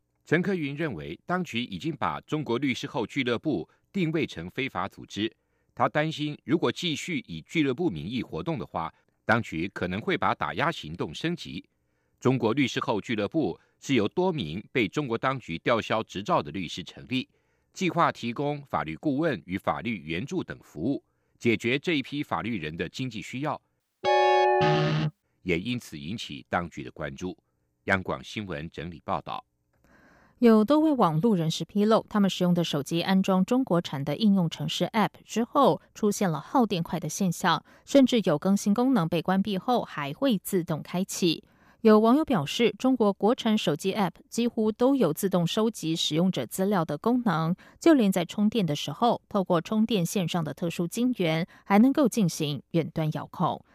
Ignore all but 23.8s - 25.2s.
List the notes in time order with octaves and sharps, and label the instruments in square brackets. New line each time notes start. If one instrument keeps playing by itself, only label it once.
[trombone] F#4 [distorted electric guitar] C#5 [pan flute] D5 [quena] G#5
[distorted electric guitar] D2 D#3